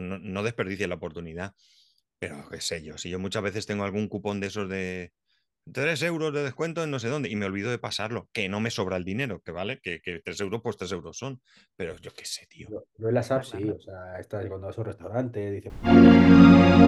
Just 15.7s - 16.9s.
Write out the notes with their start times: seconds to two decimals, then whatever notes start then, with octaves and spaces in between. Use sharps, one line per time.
15.81 F#2 F3 A#3 C#4 F5
16.26 D#6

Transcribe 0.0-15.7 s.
no, no desperdicies la oportunidad. Pero qué sé yo, si yo muchas veces tengo algún cupón de esos de 3 euros de descuento en no sé dónde y me olvido de pasarlo, que no me sobra el dinero, que vale, que, que 3 euros, pues 3 euros son. Pero yo qué sé, tío. Yo, yo en las apps sí, o sea, estás cuando vas a un restaurante, dices,